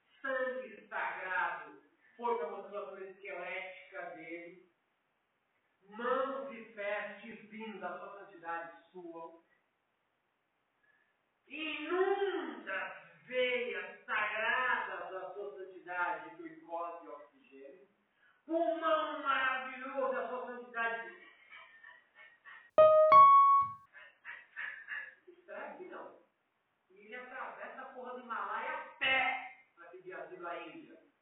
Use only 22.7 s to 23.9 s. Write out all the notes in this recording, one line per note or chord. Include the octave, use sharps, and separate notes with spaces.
D#5
C#6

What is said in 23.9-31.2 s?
Estrague não. E ele atravessa a porra do Himalaia a pé para pedir asilo à Índia.